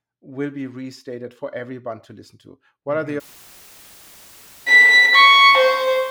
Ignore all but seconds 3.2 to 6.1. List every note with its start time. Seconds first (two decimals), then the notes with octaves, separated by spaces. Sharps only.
4.68 B6
5.15 C#6
5.57 C5